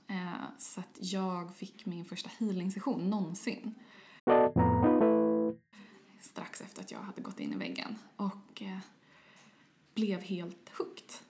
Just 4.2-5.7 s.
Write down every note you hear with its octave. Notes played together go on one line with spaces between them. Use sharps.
B3 F#4 A4 D5 D#5 A5
F2 A2 B3 B4 A#5
B3 D#4 F4 B4
A3 E4 B4